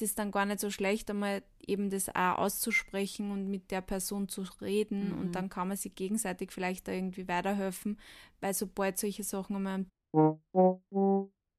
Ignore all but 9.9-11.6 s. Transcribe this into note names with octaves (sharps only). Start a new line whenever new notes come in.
D#3
F#3
G3